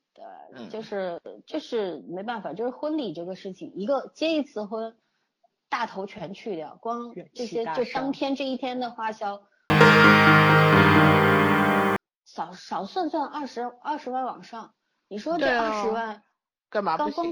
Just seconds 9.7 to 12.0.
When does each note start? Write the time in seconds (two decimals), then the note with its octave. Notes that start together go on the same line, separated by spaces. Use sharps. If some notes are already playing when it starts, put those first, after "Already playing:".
Already playing: G#2 D#3
9.81 G#2 A#4
10.04 G#2
10.27 D#3
10.50 D#3
10.72 G2
10.96 D#3